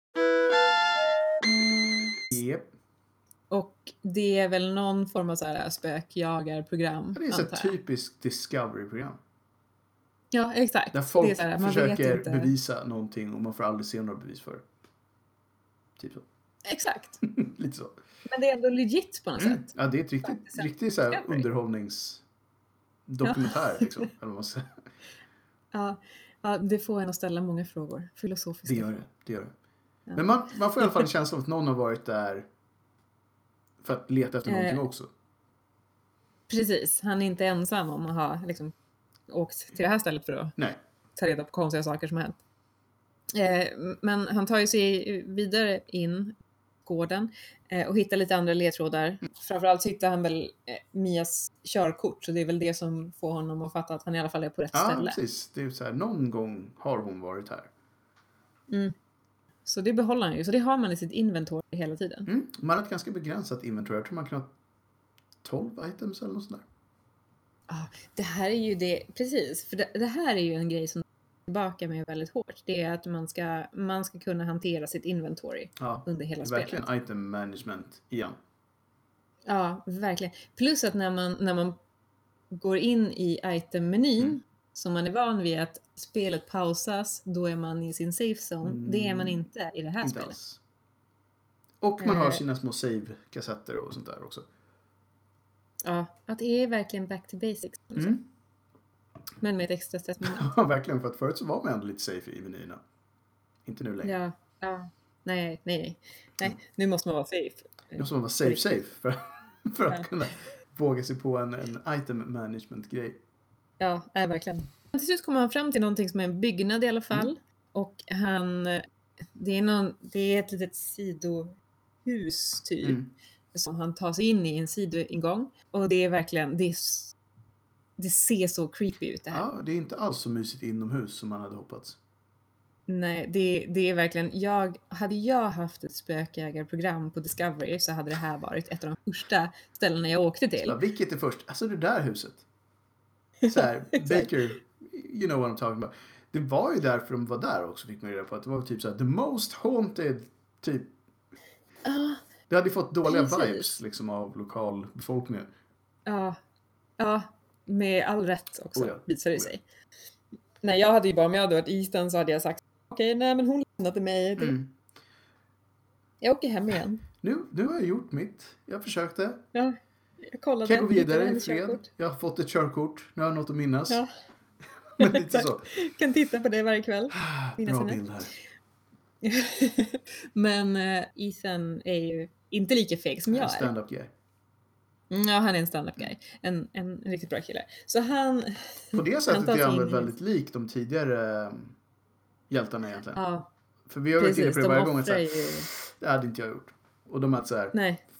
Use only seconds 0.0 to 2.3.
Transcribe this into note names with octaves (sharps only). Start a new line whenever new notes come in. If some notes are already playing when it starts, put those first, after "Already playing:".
E4 B4
F5 A5
D#5
A3 C7